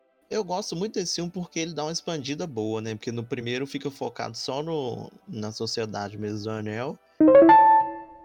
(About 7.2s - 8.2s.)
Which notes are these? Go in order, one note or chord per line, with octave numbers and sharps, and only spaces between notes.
D#4
C5
C#5
E4
A5